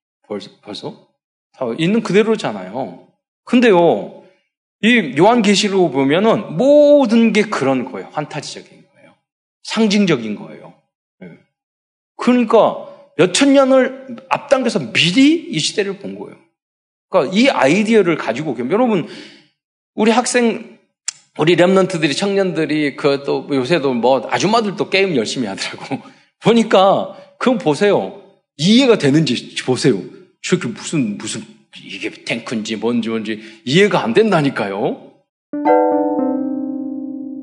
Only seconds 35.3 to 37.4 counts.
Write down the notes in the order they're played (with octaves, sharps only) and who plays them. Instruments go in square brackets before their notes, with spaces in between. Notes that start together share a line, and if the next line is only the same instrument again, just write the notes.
[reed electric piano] D4
[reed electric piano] D#4 [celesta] B4 D5 F#5 A5
[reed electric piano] D4
C4